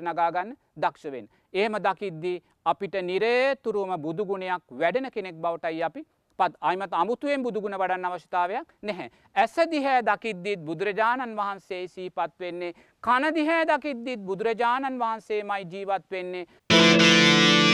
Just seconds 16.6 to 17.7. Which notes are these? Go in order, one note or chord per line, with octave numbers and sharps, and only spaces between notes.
E3 F3 A3 E4 B4
D3
D3